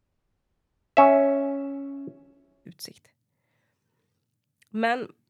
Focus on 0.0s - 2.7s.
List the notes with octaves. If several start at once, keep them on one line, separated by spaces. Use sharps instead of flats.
C#4 E5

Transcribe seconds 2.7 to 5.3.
utsikt. Men